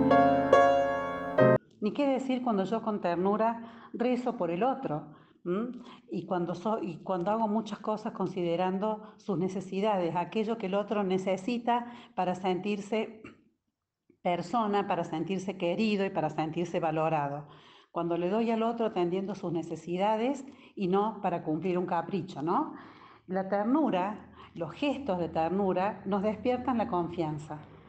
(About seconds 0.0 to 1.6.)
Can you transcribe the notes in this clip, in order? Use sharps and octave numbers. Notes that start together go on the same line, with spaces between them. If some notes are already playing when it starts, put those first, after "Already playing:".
Already playing: F2 C#3 A3 C4
C#5 F5
C#5 F5
C3 F#3 A3 C5 D#5